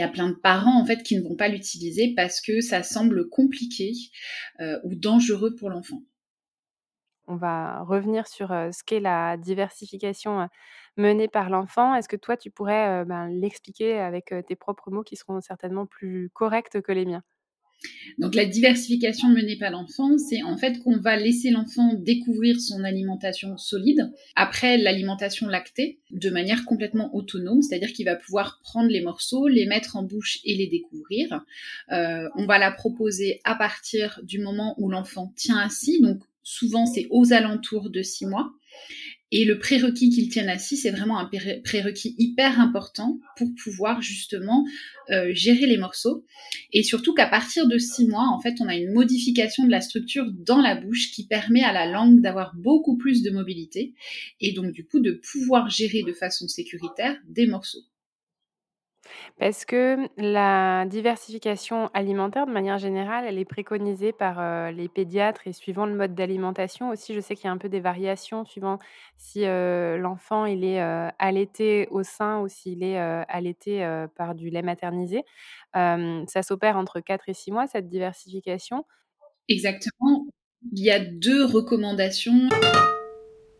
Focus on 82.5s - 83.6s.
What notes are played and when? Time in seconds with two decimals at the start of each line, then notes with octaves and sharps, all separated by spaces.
82.51 A4
82.62 F5
82.74 D#5